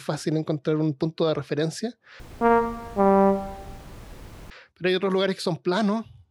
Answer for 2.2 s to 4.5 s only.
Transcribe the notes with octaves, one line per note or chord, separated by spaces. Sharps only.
A#3
G3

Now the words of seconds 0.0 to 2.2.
fácil encontrar un punto de referencia,